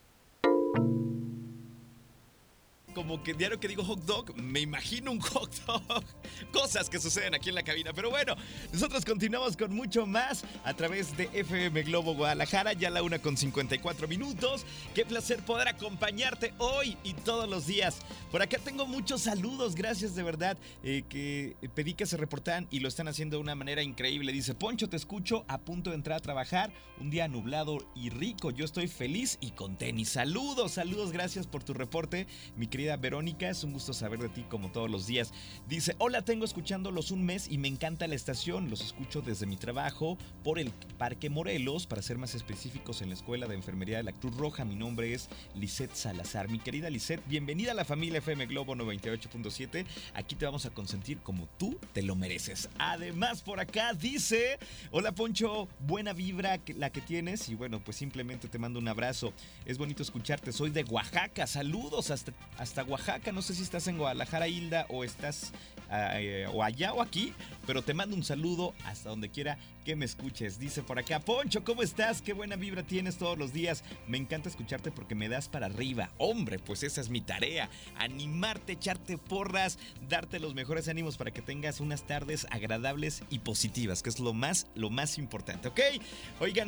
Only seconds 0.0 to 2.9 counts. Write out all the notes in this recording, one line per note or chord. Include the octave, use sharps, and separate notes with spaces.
D4 F4 A4 A#4 C5 B5
A#2 C#3 A#3 E4